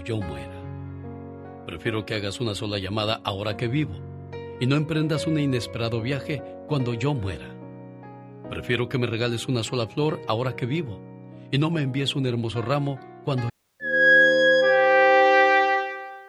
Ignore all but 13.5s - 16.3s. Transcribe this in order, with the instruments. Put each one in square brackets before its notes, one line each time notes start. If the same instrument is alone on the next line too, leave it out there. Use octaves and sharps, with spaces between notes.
[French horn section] D#2 C5 [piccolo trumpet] G#6
[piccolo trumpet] G4